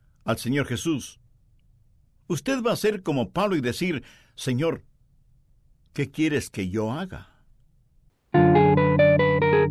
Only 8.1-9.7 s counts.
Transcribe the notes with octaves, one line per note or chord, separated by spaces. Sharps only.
F#2 D3 F4
G#4
B4
D5
B4
A#4
G#4